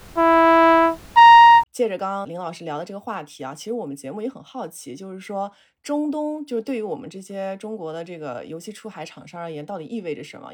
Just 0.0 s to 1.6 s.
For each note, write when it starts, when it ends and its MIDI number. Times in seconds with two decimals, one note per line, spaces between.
0.18 0.91 64
1.16 1.59 82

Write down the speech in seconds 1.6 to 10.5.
借着刚刚林老师聊的这个话题啊，其实我们节目也很好奇，就是说中东就是对于我们这些中国的这个游戏出海厂商而言，到底意味着什么？